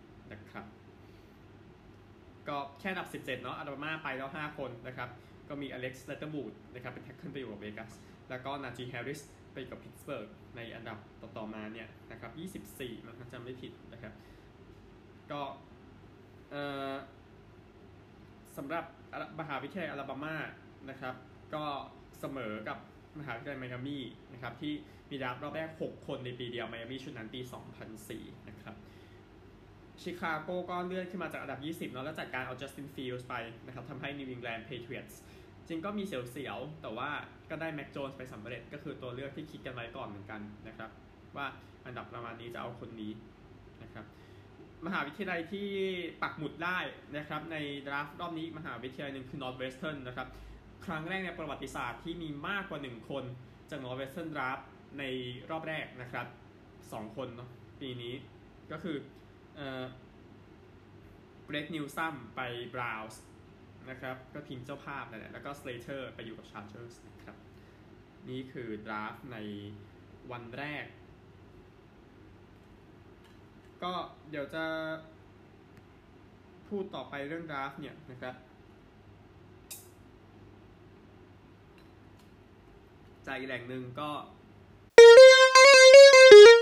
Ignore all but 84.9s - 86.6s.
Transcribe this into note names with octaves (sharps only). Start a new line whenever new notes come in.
A#4
C5
C5
C#5
C5
C#5
C5
G#4
A#4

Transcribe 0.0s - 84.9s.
นะครับ ก็แค่อันดับ 17 เนาะอลาบามาไปแล้ว 5 คนนะครับ ก็มีอเล็กซ์เลเธอร์วูดนะครับเป็น tackle ไปอยู่กับเวกัส แล้วก็นาจีแฮร์ริส ไปกับพิตสเบิร์กในอันดับต่อๆมาเนี่ยนะครับ 24 มันจำไม่ผิดนะครับ ก็เอ่อสำหรับมหาวิทยาลัยอลาบามานะครับก็เสมอกับมหาวิทยาลัยไมอามี่นะครับที่ มี draft รอบแรก 6 คนในปีเดียวไมอามี่ชุดนั้นปี 2004 นะครับ ชิคาโกก็เลื่อนขึ้นมาจากอันดับ 20เนาะแล้วจัดการเอาจัสตินฟิลด์สไป นะครับทำให้นิวอิงแลนด์เพเทรียตส์จริงก็มีเสียวๆ แต่ว่าก็ได้แม็กโจนส์ไปสำเร็จก็คือตัวเลือกที่คิดกันไว้ก่อนเหมือนกันนะครับว่าอันดับประมาณนี้จะเอาคนนี้นะครับมหาวิทยาลัยที่ปักหมุดได้นะครับใน draft รอบนี้มหาวิทยาลัยหนึ่งคือ Northwestern นะครับ ครั้งแรกในประวัติศาสตร์ที่มีมากกว่า 1 คน จาก Northwestern Draft ในรอบแรกนะครับ 2 คนเนาะปีนี้ ก็คือเอ่อเกร็กนิวซัมไปบราวส์นะครับ ก็ทีมเจ้าภาพนั่นแหละแล้วก็สเลเทอร์ไปอยู่กับชาร์เจอร์สนะครับ นี่คือ draft ใน วันแรกก็เดี๋ยวจะ พูดต่อไปเรื่อง draft เนี่ยนะครับ ใจแหล่งหนึ่งก็